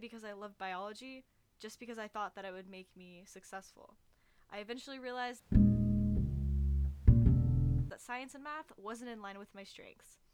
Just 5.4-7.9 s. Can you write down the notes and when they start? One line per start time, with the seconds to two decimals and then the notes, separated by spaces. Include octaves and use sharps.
5.52 D#1 G#3
6.17 C#2
7.08 A#2
7.26 E1 D3